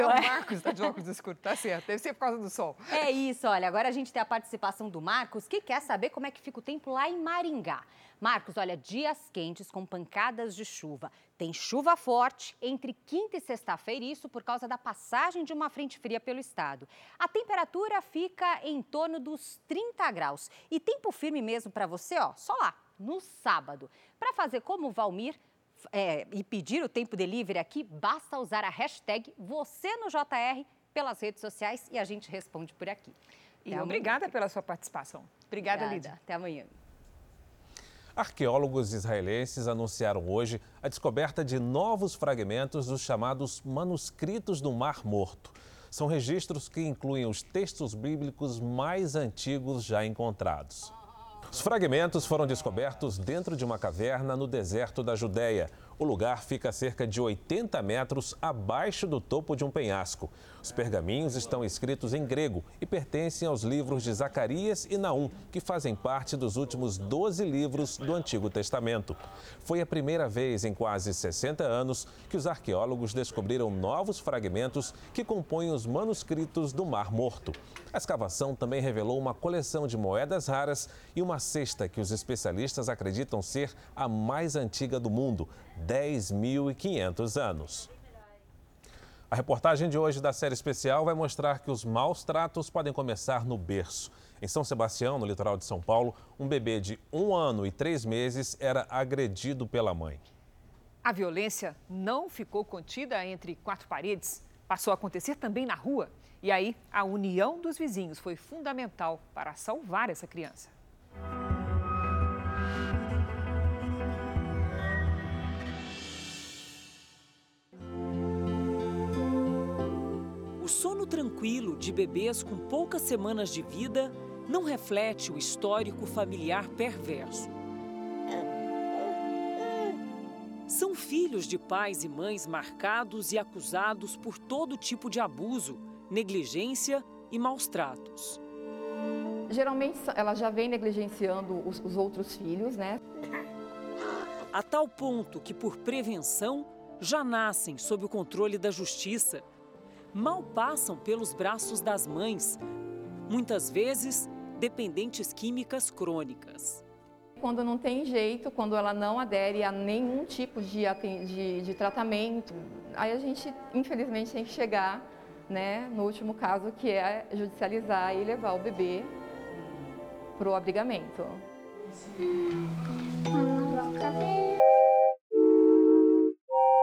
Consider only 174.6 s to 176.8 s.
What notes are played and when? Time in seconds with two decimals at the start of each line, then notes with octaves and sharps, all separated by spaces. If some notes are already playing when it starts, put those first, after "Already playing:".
Already playing: C5 D#5 G5
175.32 D#4 F#4 A4
176.50 C5 G5 A#5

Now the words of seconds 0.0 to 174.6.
É, o é. Marcos está de óculos escuros, tá certo. Deve ser por causa do sol. É isso, olha, agora a gente tem a participação do Marcos, que quer saber como é que fica o tempo lá em Maringá. Marcos, olha, dias quentes com pancadas de chuva. Tem chuva forte entre quinta e sexta-feira, isso por causa da passagem de uma frente fria pelo estado. A temperatura fica em torno dos 30 graus. E tempo firme mesmo para você, ó, só lá, no sábado. Para fazer como o Valmir, é, e pedir o tempo delivery aqui, basta usar a hashtag você no JR pelas redes sociais e a gente responde por aqui. E Até obrigada pela sua participação. Obrigada, Obrigada. Lídia. Até amanhã. Arqueólogos israelenses anunciaram hoje a descoberta de novos fragmentos dos chamados manuscritos do Mar Morto. São registros que incluem os textos bíblicos mais antigos já encontrados. Os fragmentos foram descobertos dentro de uma caverna no deserto da Judéia. O lugar fica a cerca de 80 metros abaixo do topo de um penhasco. Os pergaminhos estão escritos em grego e pertencem aos livros de Zacarias e Naum, que fazem parte dos últimos 12 livros do Antigo Testamento. Foi a primeira vez em quase 60 anos que os arqueólogos descobriram novos fragmentos que compõem os manuscritos do Mar Morto. A escavação também revelou uma coleção de moedas raras e uma cesta que os especialistas acreditam ser a mais antiga do mundo, 10.500 anos. A reportagem de hoje da série especial vai mostrar que os maus tratos podem começar no berço. Em São Sebastião, no litoral de São Paulo, um bebê de um ano e três meses era agredido pela mãe. A violência não ficou contida entre quatro paredes, passou a acontecer também na rua. E aí, a união dos vizinhos foi fundamental para salvar essa criança. Sono tranquilo de bebês com poucas semanas de vida não reflete o histórico familiar perverso. São filhos de pais e mães marcados e acusados por todo tipo de abuso, negligência e maus tratos. Geralmente ela já vem negligenciando os, os outros filhos, né? A tal ponto que, por prevenção, já nascem sob o controle da justiça. Mal passam pelos braços das mães, muitas vezes dependentes químicas crônicas. Quando não tem jeito, quando ela não adere a nenhum tipo de, de, de tratamento, aí a gente, infelizmente, tem que chegar né, no último caso, que é judicializar e levar o bebê para o abrigamento.